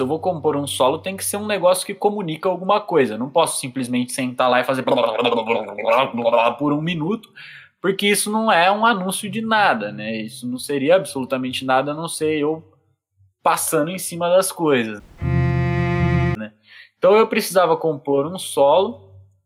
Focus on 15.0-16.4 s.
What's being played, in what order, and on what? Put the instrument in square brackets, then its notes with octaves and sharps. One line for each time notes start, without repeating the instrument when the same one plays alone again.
[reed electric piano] E2 C3 E3 [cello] F3
[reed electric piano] E2 C3 E3